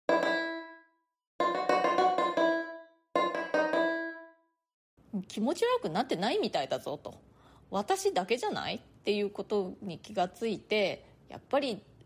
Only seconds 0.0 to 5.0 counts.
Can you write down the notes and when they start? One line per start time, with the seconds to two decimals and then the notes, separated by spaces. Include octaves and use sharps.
0.09 E4
0.23 E4
1.40 F4
1.55 F#4
1.69 F#4
1.84 F4
1.98 F#4
2.18 F4
2.37 E4
3.15 F4
3.35 E4
3.54 D#4
3.73 E4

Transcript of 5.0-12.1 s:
気持ち悪くなってないみたいだぞと。私だけじゃないっていうことに気がついてやっぱり